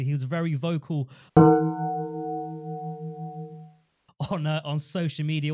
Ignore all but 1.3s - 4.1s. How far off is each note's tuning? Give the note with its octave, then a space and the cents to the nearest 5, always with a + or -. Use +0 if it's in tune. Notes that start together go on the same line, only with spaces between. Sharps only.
D#3 +40 A#4 -35 F#5 +0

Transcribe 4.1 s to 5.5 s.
on uh, on social media.